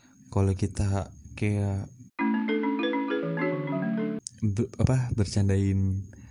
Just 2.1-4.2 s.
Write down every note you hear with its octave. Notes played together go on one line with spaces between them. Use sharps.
A3 C#4 E4
B3
D4 A4
C#4
E4 B4
C#4
E4 G#4 B4
E3
B3 D4 F#4 C#5
D3
F#3 C#4
A3
D4 A4